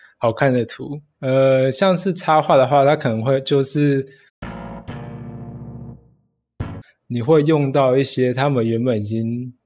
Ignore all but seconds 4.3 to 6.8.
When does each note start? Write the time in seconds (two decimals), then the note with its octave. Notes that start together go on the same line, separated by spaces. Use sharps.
4.42 A1 A#2 F#3
4.88 C2 A#2 D3 F3
6.60 F#2 A2 E3 C#4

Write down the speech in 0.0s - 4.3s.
好看的图。呃，像是插画的话，它可能会就是